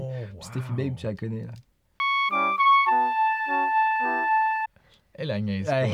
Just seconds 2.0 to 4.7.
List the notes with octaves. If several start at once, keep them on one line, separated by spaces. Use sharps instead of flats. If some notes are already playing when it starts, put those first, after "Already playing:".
Already playing: C#6
G3 C#4 E4 G4 D6
C#6
B3 F#4 A5
C#4 F#4
B3 E4 G4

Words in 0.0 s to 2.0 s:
Oh, Puis Steffi Babe, tu la connais, là.